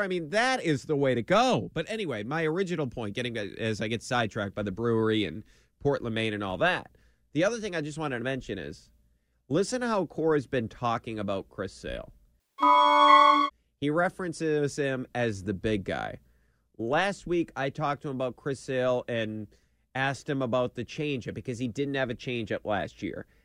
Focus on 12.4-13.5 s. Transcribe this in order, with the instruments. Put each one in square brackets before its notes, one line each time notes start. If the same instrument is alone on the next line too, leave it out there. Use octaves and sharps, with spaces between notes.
[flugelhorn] D4 [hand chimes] B5 D#6 [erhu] C#6
[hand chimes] B6